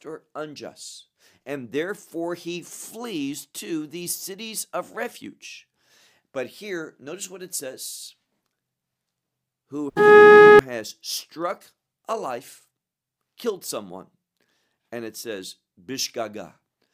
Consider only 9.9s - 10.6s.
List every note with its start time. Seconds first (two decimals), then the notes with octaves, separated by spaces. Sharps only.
10.01 G#4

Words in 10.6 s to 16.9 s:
has struck a life, killed someone, and it says bishgaga.